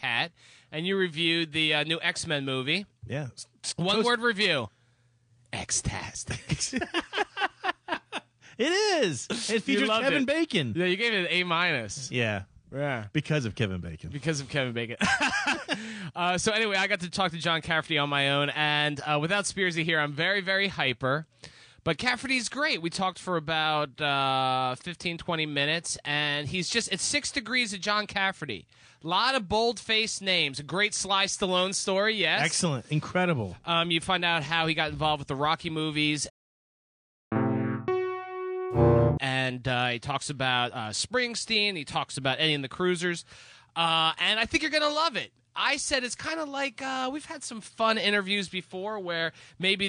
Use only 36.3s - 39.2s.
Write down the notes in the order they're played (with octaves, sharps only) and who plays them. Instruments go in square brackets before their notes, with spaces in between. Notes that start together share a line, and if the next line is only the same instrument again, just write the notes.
[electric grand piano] A2 C3
F#4
[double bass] E2 D3 [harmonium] A#2